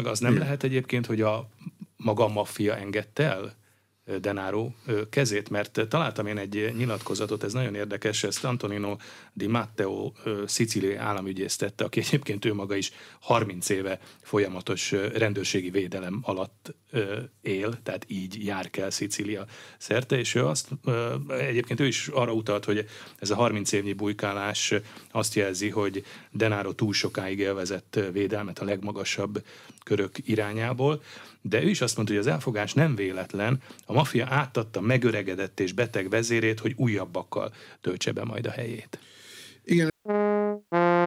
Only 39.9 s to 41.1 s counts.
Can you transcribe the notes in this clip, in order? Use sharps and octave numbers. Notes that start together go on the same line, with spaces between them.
G#3
F3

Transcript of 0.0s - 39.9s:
meg, az nem lehet egyébként, hogy a maga a maffia engedte el Denaro kezét, mert találtam én egy nyilatkozatot, ez nagyon érdekes, ezt Antonino Di Matteo szicíliai államügyész tette, aki egyébként ő maga is 30 éve folyamatos rendőrségi védelem alatt él, tehát így jár kell Szicília szerte, és ő azt, egyébként ő is arra utalt, hogy ez a 30 évnyi bujkálás azt jelzi, hogy Denaro túl sokáig élvezett védelmet a legmagasabb körök irányából, de ő is azt mondta, hogy az elfogás nem véletlen, a maffia átadta megöregedett és beteg vezérét, hogy újabbakkal töltse be majd a helyét. Igen,